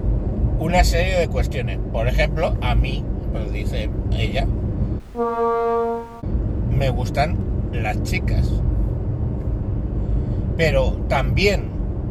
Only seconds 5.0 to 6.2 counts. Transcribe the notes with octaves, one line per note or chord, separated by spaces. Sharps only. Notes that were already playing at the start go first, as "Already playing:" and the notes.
A#3